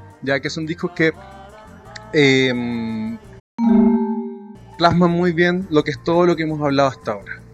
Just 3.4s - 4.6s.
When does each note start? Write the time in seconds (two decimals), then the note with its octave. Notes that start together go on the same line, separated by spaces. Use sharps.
3.58 A#3
3.64 G#3
3.69 G4
3.74 A3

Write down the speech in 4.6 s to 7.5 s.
plasman muy bien lo que es todo lo que hemos hablado hasta ahora.